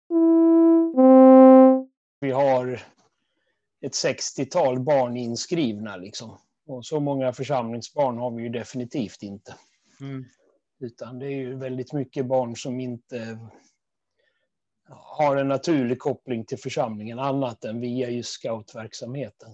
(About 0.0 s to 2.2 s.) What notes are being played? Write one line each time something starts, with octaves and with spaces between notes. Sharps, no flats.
E4
C4